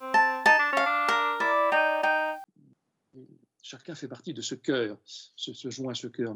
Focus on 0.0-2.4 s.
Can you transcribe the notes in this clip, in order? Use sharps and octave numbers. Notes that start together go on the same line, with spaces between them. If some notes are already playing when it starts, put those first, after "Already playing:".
Already playing: C4
A5
D#4 A5
D4
C#4 F5
D4
A#4
E4 D5
D#4 G5
D#4 G5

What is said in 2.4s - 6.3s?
chacun fait partie de ce cœur, se, joint à ce cœur.